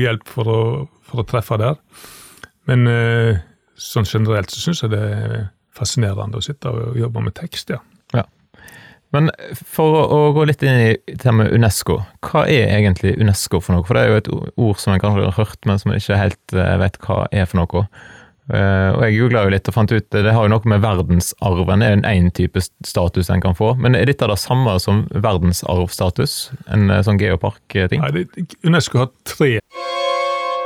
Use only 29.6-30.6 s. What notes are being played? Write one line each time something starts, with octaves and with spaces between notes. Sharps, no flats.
F4 C5 C#5 C#6